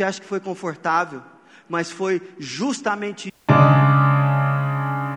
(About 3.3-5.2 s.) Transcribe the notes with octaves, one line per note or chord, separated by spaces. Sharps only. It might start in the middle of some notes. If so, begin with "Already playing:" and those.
C#3 G#3 D4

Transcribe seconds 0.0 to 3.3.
acha que foi confortável? Mas foi justamente